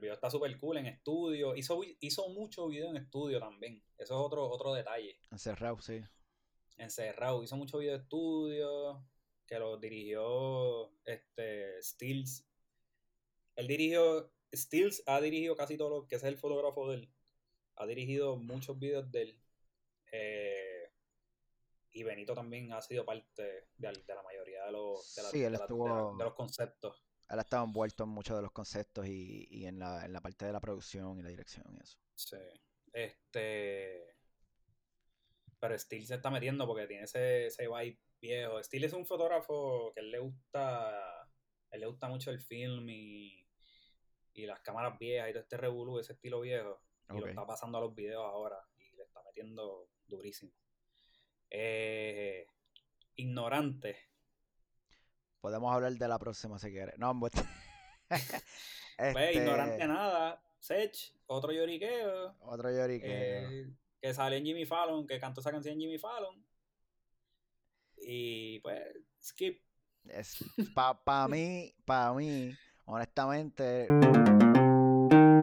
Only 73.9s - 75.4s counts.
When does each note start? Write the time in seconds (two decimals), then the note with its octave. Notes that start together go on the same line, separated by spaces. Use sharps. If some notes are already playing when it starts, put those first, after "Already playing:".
Already playing: D3
74.02 C3
74.14 A#2
74.26 G#2
74.40 A#2
74.55 C3
75.11 D#3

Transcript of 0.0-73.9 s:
video está súper cool en estudio. Hizo, hizo mucho video en estudio también. Eso es otro, otro detalle. Encerrado, sí. Encerrado. Hizo mucho video de estudio. Que lo dirigió este Stills. Él dirigió. Stills ha dirigido casi todo lo que es el fotógrafo de él. Ha dirigido muchos videos de él. Eh, y Benito también ha sido parte de, la mayoría de los, de los conceptos él ha estado envuelto en muchos de los conceptos y, en, la, parte de la producción y la dirección y eso. Sí. Este. Pero Steel se está metiendo porque tiene ese, ese vibe viejo. Steel es un fotógrafo que él le gusta. Él le gusta mucho el film y, y las cámaras viejas y todo este revolú, ese estilo viejo. Y lo está pasando a los videos ahora. Y le está metiendo durísimo. Eh, ignorante. Podemos hablar de la próxima si quieres. No, pues, este... ignorante nada. Sech, otro lloriqueo. Otro lloriqueo. Eh, que sale en Jimmy Fallon, que cantó esa canción en Jimmy Fallon. Y pues, skip. Para mí, para mí, honestamente,